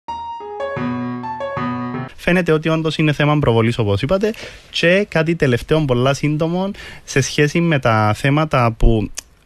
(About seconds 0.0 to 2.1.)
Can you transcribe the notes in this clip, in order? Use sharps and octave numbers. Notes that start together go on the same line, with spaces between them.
A#5
G#4
C#5
B2
A5
C#5
B2
C3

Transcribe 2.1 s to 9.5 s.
Φαίνεται ότι όντως είναι θέμα προβολής, όπως είπατε. Και κάτι τελευταίο πολλά σύντομο σε σχέση με τα θέματα που